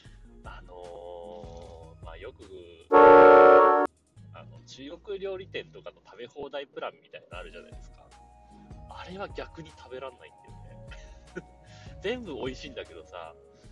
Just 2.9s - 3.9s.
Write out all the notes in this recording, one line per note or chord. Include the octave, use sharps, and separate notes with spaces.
D4 F#4 A4 A#4 C#5